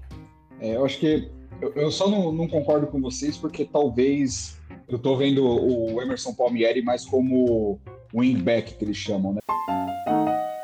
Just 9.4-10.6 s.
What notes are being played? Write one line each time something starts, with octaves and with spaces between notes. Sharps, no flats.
A5 C6
F#2 F5 A5
F5
D#3 A3 D#4 D#5 F#5
D#5 F#5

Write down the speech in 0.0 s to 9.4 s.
É, eu acho que eu, eu só não, não, concordo com vocês porque talvez eu tô vendo o Emerson Palmieri mais como wingback que eles chamam, né?